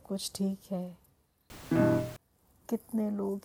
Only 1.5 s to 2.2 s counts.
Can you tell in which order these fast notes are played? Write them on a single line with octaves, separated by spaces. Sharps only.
E3 B2 G2